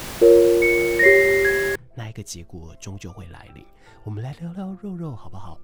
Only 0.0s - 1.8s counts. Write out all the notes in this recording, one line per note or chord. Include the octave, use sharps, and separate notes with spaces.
F4 A#4 C#5
C#7
A#6
G4 C#5 C7
G#6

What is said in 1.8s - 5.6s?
那一个结果终究会来临。我们来聊聊肉肉好不好？